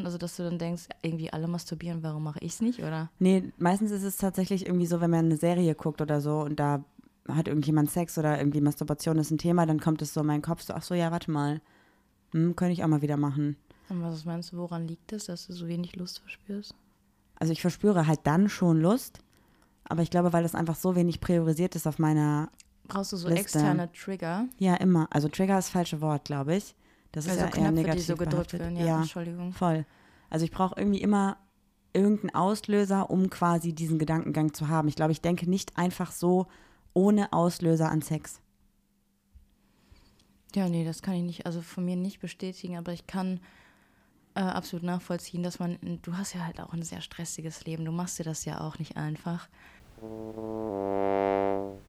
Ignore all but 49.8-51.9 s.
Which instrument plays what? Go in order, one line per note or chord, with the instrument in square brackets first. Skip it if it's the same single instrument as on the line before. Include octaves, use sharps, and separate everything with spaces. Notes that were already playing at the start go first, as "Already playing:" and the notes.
[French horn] A2
A2
G2